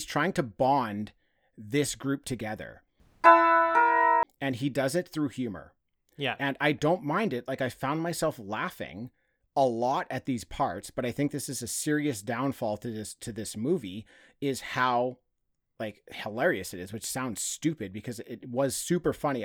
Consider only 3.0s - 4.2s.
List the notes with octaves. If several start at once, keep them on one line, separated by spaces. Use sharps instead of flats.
E4 F#5 A5 E6
A#4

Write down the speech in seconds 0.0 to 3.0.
trying to bond this group together.